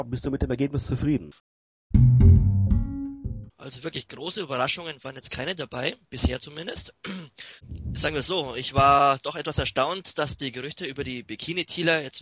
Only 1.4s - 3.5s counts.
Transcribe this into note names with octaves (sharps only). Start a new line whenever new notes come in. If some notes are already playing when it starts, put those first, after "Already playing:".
B2
F1
G2
C#4
G#2